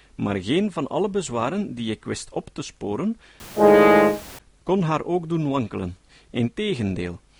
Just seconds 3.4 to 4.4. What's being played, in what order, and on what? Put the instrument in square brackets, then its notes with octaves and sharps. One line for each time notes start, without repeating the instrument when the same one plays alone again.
[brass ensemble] A2 D#3 F3 G3 G#3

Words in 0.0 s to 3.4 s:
maar geen van alle bezwaren die ik wist op te sporen,